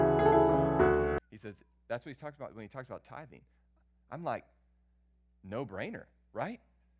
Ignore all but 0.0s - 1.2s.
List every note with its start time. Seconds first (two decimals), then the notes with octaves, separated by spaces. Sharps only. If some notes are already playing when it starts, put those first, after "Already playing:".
Already playing: D2 C#3 E3 E4 F#4 G#4 A4
0.19 D2 G#4
0.26 A4
0.32 E4 G#4
0.49 C#3 E3
0.79 D2 F#4